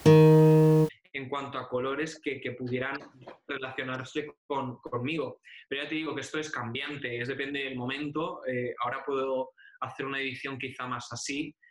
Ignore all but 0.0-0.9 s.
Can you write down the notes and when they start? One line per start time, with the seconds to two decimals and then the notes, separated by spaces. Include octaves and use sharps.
0.06 D#3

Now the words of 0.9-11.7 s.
en cuanto a colores que, que pudieran relacionarse con, conmigo. Pero ya te digo que esto es cambiante, es depende del momento. Eh, ahora puedo hacer una edición quizá más así,